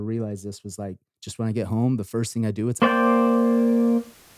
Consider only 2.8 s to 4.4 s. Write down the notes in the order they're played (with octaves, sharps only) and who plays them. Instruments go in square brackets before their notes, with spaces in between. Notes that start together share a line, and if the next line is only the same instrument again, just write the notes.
[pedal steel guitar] A#3 C5 D5 G5 G6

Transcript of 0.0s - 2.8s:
realize this was like just when I get home, the first thing I do, it's